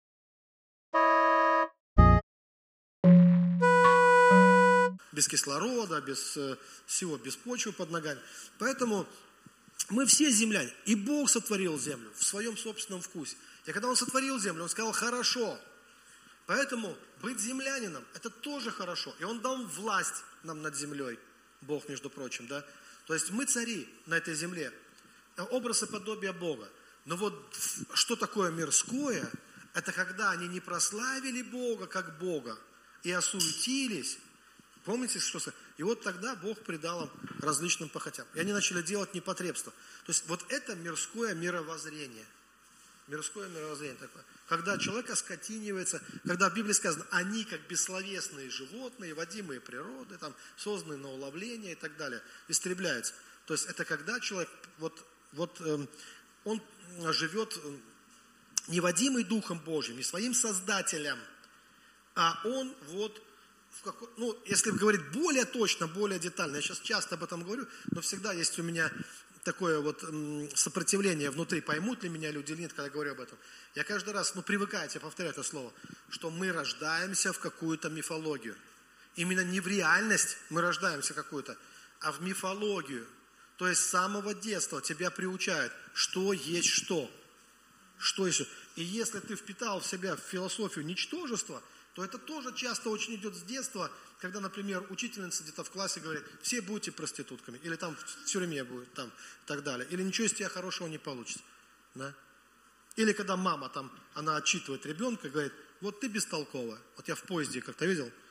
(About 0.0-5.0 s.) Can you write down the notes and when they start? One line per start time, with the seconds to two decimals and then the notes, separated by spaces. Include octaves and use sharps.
0.94 E4 C#5 D#5
1.98 A#1 F2 G#4 D#5
3.04 F3
3.62 B4
3.84 C#6
4.31 F#3